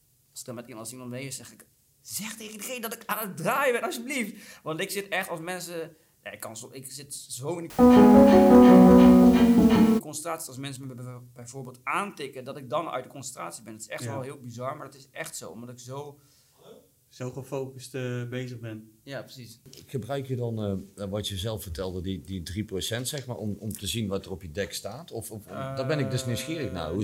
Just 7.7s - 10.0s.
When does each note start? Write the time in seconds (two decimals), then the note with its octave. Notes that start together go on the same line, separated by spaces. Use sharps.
7.79 B3
7.96 G#3
8.14 C#4
8.32 F#4
8.50 B3
8.69 F#3
8.87 B3
9.04 B3
9.22 A#3
9.40 A#3
9.58 A3
9.76 A3